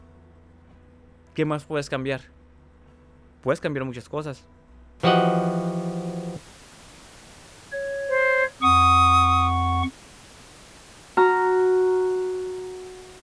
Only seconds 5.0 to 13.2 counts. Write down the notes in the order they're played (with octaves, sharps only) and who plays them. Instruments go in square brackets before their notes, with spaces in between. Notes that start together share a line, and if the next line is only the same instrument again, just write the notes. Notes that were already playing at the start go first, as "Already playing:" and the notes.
[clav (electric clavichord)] E3 F3 F#4 G4 D#5 F#5
[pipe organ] C#5
[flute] C5
[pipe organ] F2 F#5 C#6 [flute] D#6
[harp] F#4 A#5 F6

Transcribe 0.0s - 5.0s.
¿Qué más puedes cambiar? Puedes cambiar muchas cosas.